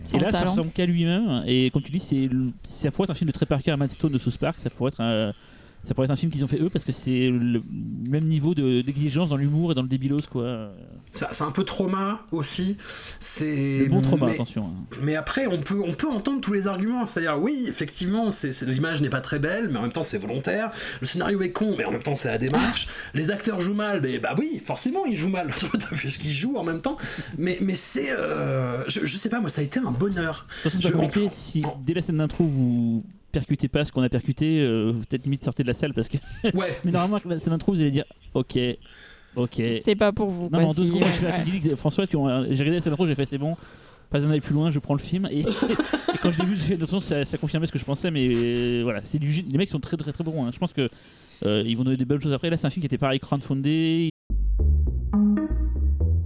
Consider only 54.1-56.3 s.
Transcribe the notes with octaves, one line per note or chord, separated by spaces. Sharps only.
G1
D2
B1
G#3
D#4
A#1
C#2
E2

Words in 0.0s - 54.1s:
Et là, ça ressemble qu'à lui-même. Et comme tu dis, ça pourrait être un film de Trey Parker à Matt Stone de South Park. Ça pourrait être un, ça pourrait être un film qu'ils ont fait eux parce que c'est le même niveau de- d'exigence dans l'humour et dans le débilos, quoi. C'est un peu trauma aussi. C'est bon trauma, mais- attention. hein. Mais après, on peut, on peut entendre tous les arguments. C'est-à-dire, oui, effectivement, l'image n'est pas très belle, mais en même temps, c'est volontaire. Le scénario est con, mais en même temps, c'est la démarche. Les acteurs jouent mal, mais bah oui, forcément, ils jouent mal. T'as vu ce qu'ils jouent en même temps. Mais, mais c'est. euh, je, je sais pas, moi, ça a été un bonheur. Je- compliqué. Si en- dès la scène d'intro vous percutez pas ce qu'on a percuté, euh, vous peut-être limite sortez de la salle parce que. Ouais. Mais normalement, scène d'intro, vous allez dire OK, OK. C'est pas pour vous. Non, quoi, mais en deux si- secondes, ouais. François, tu en- j'ai regardé la scène j'ai fait c'est bon. Pas besoin d'aller plus loin, je prends le film. Et, et quand je l'ai vu, j'ai fait, de toute façon, ça, ça confirmait ce que je pensais, mais euh, voilà, c'est du les mecs sont très très très bons. hein. Je pense que euh, ils vont donner des belles choses après. Là, c'est un film qui était pareil crowdfundé.